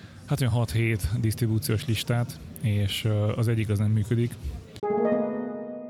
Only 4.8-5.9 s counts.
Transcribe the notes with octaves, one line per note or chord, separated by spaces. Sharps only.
G#4
A3
A#3
D#5
B3